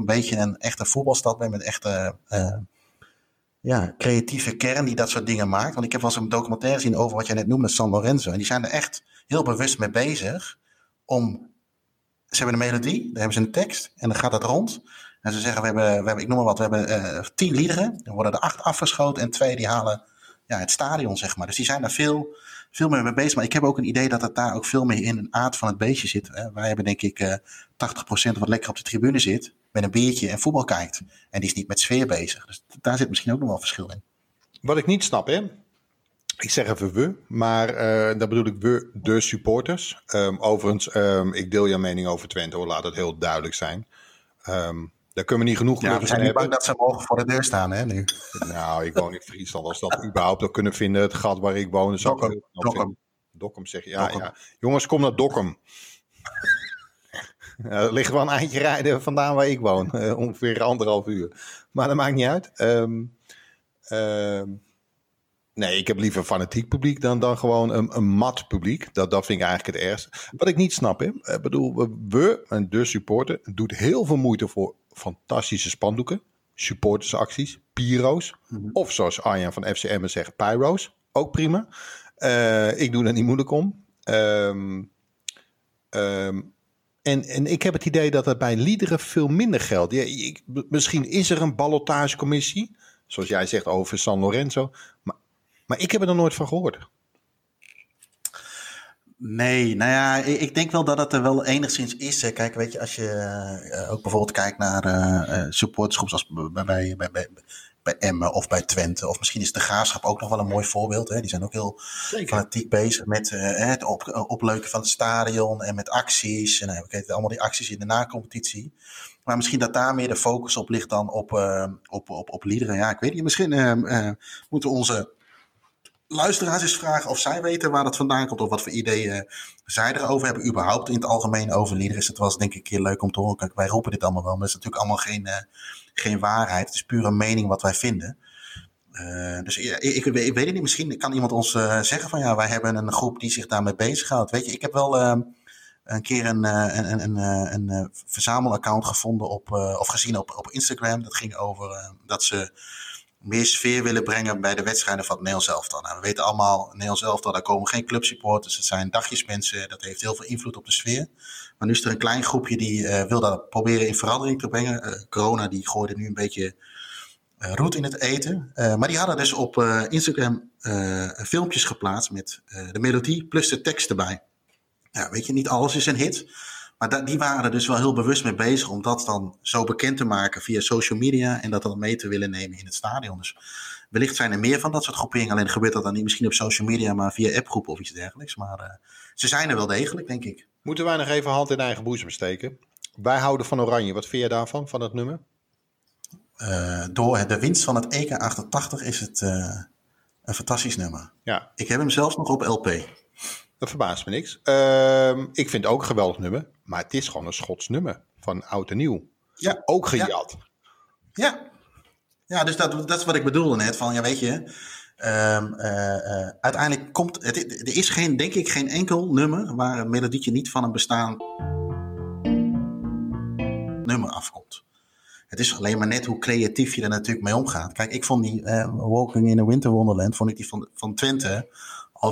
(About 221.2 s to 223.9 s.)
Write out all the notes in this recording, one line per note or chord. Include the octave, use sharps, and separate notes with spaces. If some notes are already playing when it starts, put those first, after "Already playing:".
Already playing: F4 A4
F2 D3 F3
F2 C3 F3
F2 C3 F3
A1 A2 E3 A#3 D4
D2 C3 F3
A1 A2 E3
C2 A#2 F3
C2 A#2 F3 C4 E4
E3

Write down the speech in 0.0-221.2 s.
een beetje een echte voetbalstad bent met echte uh, ja, creatieve kern die dat soort dingen maakt. Want ik heb wel eens een documentaire gezien over wat jij net noemde, San Lorenzo. En die zijn er echt heel bewust mee bezig om... Ze hebben een melodie, daar hebben ze een tekst en dan gaat dat rond. En ze zeggen, we hebben, we hebben ik noem maar wat, we hebben uh, tien liederen. Er worden er acht afgeschoten en twee die halen ja, het stadion, zeg maar. Dus die zijn daar veel, veel meer mee bezig. Maar ik heb ook een idee dat het daar ook veel meer in een aard van het beestje zit. Hè. Wij hebben denk ik uh, 80% wat lekker op de tribune zit, met een biertje en voetbal kijkt. En die is niet met sfeer bezig. Dus daar zit misschien ook nog wel verschil in. Wat ik niet snap, hè. Ik zeg even we, maar uh, bedoel ik we, de supporters. Um, overigens, um, ik deel jouw mening over Twente, hoor, laat het heel duidelijk zijn. Um, daar kunnen we niet genoeg ja, zijn niet bang dat ze mogen voor de deur staan, hè, nu. Nou, ik woon in Friesland. Als dat überhaupt ook kunnen vinden, het gat waar ik woon. Dokkum. Dokkum. Dokkum zeg je. Ja, Dokkum. ja. Jongens, kom naar Dokkum. ja, er ligt wel een eindje rijden vandaan waar ik woon. Uh, ongeveer anderhalf uur. Maar dat maakt niet uit. Um, um, nee, ik heb liever fanatiek publiek dan, dan gewoon een, een mat publiek. Dat, dat vind ik eigenlijk het ergste. Wat ik niet snap, hè. Ik bedoel, we, en de supporter, doet heel veel moeite voor fantastische spandoeken, supportersacties, pyro's. Mm -hmm. Of zoals Arjan van FCM zegt, pyro's. Ook prima. Uh, ik doe er niet moeilijk om. Um, um, en, en ik heb het idee dat het bij liederen veel minder geldt. Ja, ik, misschien is er een ballotagecommissie, zoals jij zegt over San Lorenzo. Maar, maar ik heb er nog nooit van gehoord. Nee, nou ja, ik denk wel dat het er wel enigszins is. Kijk, weet je, als je uh, ook bijvoorbeeld kijkt naar uh, supportersgroeps als bij, bij, bij, bij, bij Emmen of bij Twente. Of misschien is de Graafschap ook nog wel een mooi voorbeeld. Hè? Die zijn ook heel Zeker. fanatiek bezig met uh, het op, opleuken van het stadion en met acties. En we weten allemaal die acties in de nacompetitie. Maar misschien dat daar meer de focus op ligt dan op, op, op, op liederen. Ja, ik weet niet. Misschien moeten we onze luisteraars eens vragen of zij weten waar dat vandaan komt. Of wat voor ideeën zij erover hebben. Überhaupt in het algemeen over liederen. Het was denk ik een keer leuk om te horen. Kijk, wij roepen dit allemaal wel. Maar het is natuurlijk allemaal geen, uh, geen waarheid. Het is puur een mening wat wij vinden. Uh, dus ik, ik, weet het niet. Misschien kan iemand ons uh, zeggen van ja, wij hebben een groep die zich daarmee bezighoudt. Weet je, ik heb wel een keer een, een, een, een, een verzamelaccount gevonden op, of gezien op, op Instagram. Dat ging over dat ze meer sfeer willen brengen bij de wedstrijden van het Nederlands elftal. Nou, we weten allemaal, Nederlands elftal, daar komen geen clubsupporters. Het zijn dagjesmensen, dat heeft heel veel invloed op de sfeer. Maar nu is er een klein groepje die uh, wil dat proberen in verandering te brengen. Uh, corona die gooide nu een beetje uh, roet in het eten. maar die hadden dus op Instagram filmpjes geplaatst met de melodie plus de tekst erbij. Ja, weet je, niet alles is een hit. Maar da, die waren er dus wel heel bewust mee bezig om dat dan zo bekend te maken via social media en dat dan mee te willen nemen in het stadion. Dus wellicht zijn er meer van dat soort groeperingen. Alleen gebeurt dat dan niet misschien op social media, maar via appgroepen of iets dergelijks. Maar uh, ze zijn er wel degelijk, denk ik. Moeten wij nog even hand in eigen boezem steken? Wij houden van Oranje. Wat vind je daarvan, van het nummer? Uh, door de winst van het EK 88 is het uh, een fantastisch nummer. Ja. Ik heb hem zelfs nog op LP. Dat verbaast me niks. Uh, ik vind het ook een geweldig nummer. Maar het is gewoon een Schots nummer. Van oud en nieuw. Ja. Ook gejat. Ja. Ja, ja dus dat, dat is wat ik bedoelde net. Van ja, weet je. Um, uh, uh, uiteindelijk komt. Het, er is geen, denk ik, geen enkel nummer. waar een melodietje niet van een bestaand